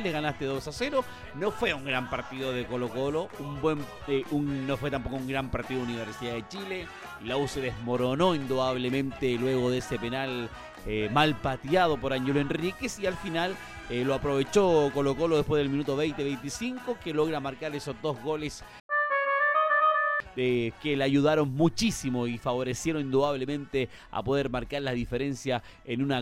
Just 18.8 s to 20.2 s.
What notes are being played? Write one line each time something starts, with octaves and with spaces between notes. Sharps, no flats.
D5
C#5
C#5
D5
D#5
D5
D#5
D5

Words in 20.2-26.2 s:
eh, que le ayudaron muchísimo y favorecieron indudablemente a poder marcar la diferencia en una